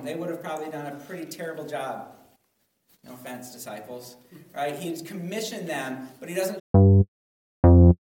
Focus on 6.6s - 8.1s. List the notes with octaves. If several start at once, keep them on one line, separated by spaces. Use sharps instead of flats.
G2
F2